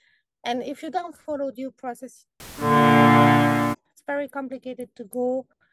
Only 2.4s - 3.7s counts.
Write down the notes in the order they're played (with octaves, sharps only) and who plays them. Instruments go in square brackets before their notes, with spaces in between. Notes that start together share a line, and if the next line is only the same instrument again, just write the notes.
[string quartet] A#2 D3